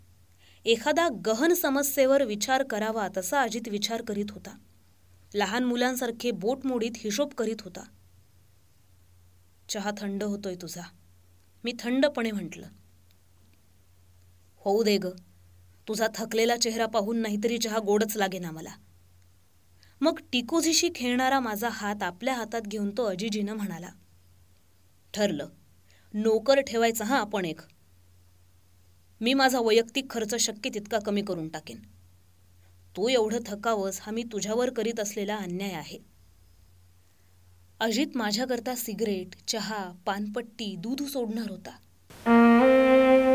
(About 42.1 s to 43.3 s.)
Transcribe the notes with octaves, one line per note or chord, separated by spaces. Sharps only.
A#3
C4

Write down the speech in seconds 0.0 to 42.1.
एखादा गहन समस्येवर विचार करावा तसा अजित विचार करीत होता. लहान मुलांसारखे बोट मोडीत हिशोब करीत होता. चहा थंड होतोय तुझा. मी थंडपणे म्हटलं. होऊ दे ग. तुझा थकलेला चेहरा पाहून नाहीतरी चहा गोडच लागेना मला. मग टिकोजीशी खेळणारा माझा हात आपल्या हातात घेऊन तो अजिजीनं म्हणाला ठरलं. नोकर ठेवायचा हा आपण एक. मी माझा वैयक्तिक खर्च शक्य तितका कमी करून टाकेन. तू एवढं थकावंस हा मी तुझ्यावर करीत असलेला अन्याय आहे. अजित माझ्याकरता सिगरेट चहा पानपट्टी दूध सोडणार होता.